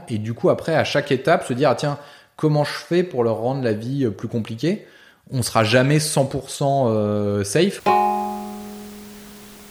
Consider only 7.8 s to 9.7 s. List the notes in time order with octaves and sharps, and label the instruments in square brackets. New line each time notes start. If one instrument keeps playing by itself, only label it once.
[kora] G#3 F#4